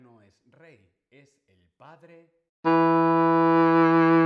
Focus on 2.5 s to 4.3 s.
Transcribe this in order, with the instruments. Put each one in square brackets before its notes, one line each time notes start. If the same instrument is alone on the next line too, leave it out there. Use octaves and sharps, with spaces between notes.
[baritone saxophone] E3